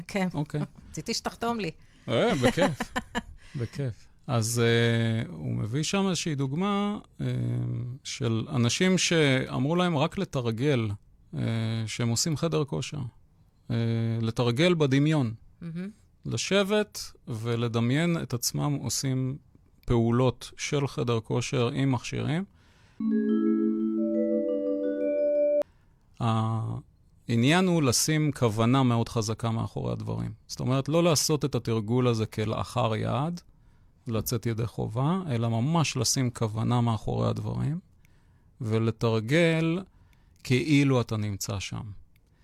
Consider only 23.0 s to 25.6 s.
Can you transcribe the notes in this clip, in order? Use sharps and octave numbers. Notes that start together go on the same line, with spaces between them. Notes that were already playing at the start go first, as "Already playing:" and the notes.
Already playing: A3 C#4
G#4
E4
A3
E4
E4
D5
B4
D4
D4
D4
F#4
D5
D5
D5